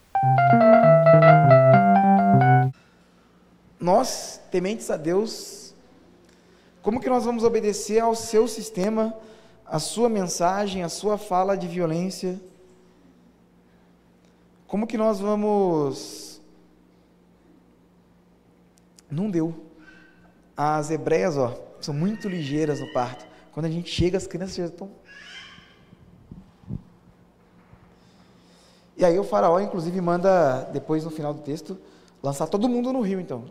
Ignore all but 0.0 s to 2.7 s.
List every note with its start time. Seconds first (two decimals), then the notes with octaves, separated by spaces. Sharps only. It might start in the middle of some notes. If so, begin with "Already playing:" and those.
0.15 G5
0.23 C3
0.38 F5
0.50 A#3 F5
0.61 E5
0.73 F5
0.83 D#3 E5
1.06 E5
1.13 D#3
1.22 E5
1.28 F5
1.43 C3
1.51 E5
1.73 G3 F5
1.96 G5
2.04 G3
2.19 F5
2.33 C3
2.41 F#5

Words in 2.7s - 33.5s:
Nós, tementes a Deus, como que nós vamos obedecer ao seu sistema, à sua mensagem, à sua fala de violência? Como que nós vamos. Não deu. As hebreias, ó, são muito ligeiras no parto. Quando a gente chega, as crianças já estão. E aí o faraó, inclusive, manda, depois no final do texto, lançar todo mundo no rio, então.